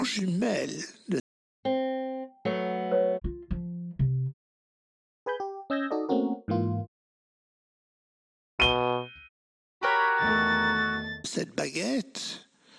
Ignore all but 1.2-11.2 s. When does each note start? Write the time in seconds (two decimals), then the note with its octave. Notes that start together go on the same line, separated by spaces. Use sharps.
1.65 C4
2.45 F#3 A3 B3
2.91 B4 C#5
3.24 F4
3.51 F3
3.99 C3
5.26 G#4 B4 G#5 B5 G6
5.40 G4
5.70 C#4 D#5 E6 G6 G#6 A#6
5.91 D#4 F#4 A4 D5 D#5
6.09 A3 A#3 C4 C#4 F#4 A#4
6.48 G#2 E3 A#3 F4
8.60 B2 D#7 G7
9.83 F#4 G4 A#4 C#5 B5
10.18 E2 D#3 A3 A6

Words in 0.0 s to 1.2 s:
jumelle de